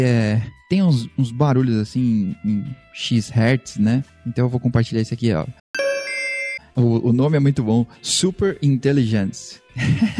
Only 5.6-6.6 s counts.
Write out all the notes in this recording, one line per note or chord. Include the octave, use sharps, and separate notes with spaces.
C#5 G6 D7 E7
C7